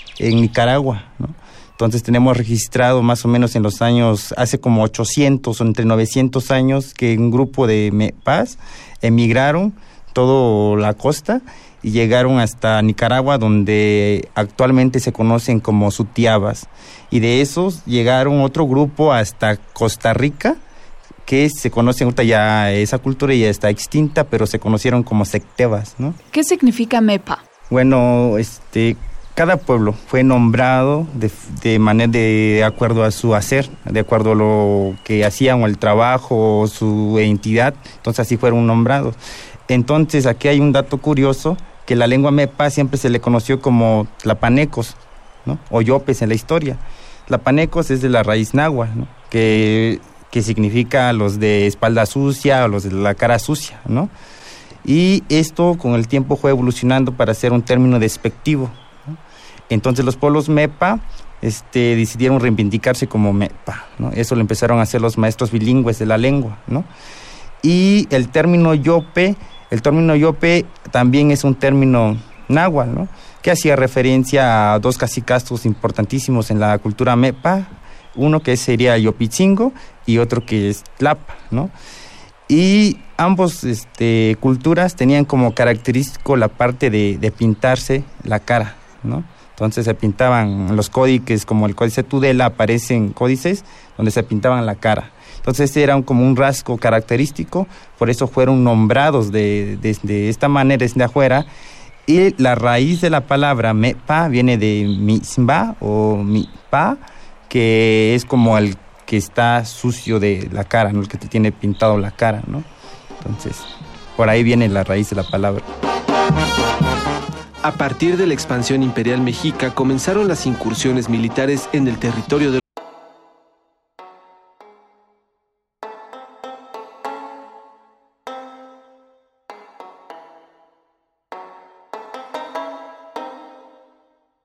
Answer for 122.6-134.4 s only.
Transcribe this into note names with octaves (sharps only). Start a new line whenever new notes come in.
E3
F#3
G#3
A3
C4
C4
A3
A3 C#4
C4
G#3
F#3
E3
F#3
A3
C4
C4 D#4
C#4 E4
C4 D#4